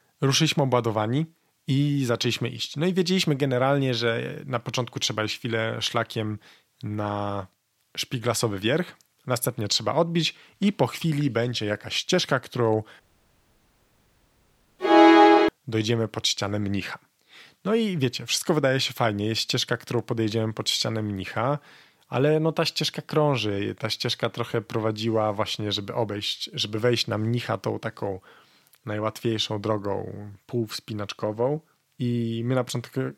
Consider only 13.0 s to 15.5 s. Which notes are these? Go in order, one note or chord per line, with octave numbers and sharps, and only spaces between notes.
E4 F#4 G#4 D#5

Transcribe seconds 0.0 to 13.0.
Ruszyliśmy obładowani i zaczęliśmy iść. No i wiedzieliśmy generalnie, że na początku trzeba iść chwilę szlakiem na szpiglasowy wierch, następnie trzeba odbić i po chwili będzie jakaś ścieżka, którą